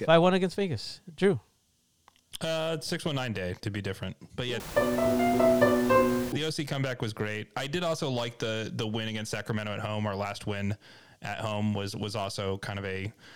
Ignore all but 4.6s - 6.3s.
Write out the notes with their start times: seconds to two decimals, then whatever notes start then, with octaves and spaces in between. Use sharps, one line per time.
4.76 B2 D5
4.98 E5
5.05 B2
5.19 F5
5.33 B2
5.39 E5
5.61 B2 D5
5.89 B2 C5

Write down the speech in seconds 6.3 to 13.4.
the OC comeback was great. I did also like the the win against Sacramento at home. Our last win at home was was also kind of a